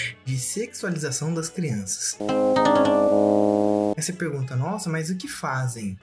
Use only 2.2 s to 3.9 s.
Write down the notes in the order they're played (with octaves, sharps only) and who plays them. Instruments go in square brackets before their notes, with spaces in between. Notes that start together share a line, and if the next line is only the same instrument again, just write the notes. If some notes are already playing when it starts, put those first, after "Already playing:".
Already playing: [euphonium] G#2
[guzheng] C4
[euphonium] G#2 [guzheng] D#4
[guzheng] D4
C#4
D4
[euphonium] G#2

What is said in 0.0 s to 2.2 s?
de sexualização das crianças.